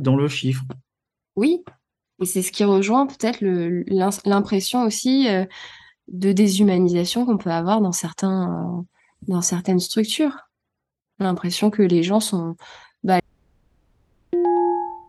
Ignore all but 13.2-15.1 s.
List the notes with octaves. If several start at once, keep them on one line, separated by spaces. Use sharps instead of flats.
F4
G#5
A5